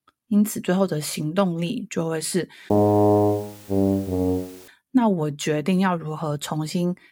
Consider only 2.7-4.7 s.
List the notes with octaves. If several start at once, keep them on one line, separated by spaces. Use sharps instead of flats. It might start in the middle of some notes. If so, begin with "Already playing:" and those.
Already playing: G#2
G2
F#2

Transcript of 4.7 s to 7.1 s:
那我决定要如何重新